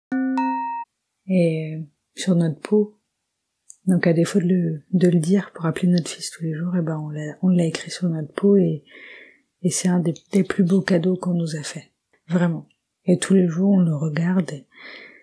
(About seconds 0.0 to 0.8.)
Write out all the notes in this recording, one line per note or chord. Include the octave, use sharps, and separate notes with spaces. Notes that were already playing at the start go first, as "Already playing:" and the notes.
C4
A#5